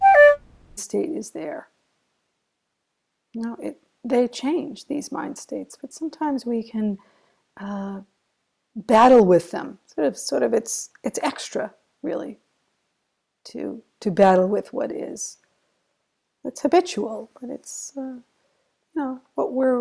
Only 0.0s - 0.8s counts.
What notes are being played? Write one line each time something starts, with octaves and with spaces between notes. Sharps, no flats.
G5
D5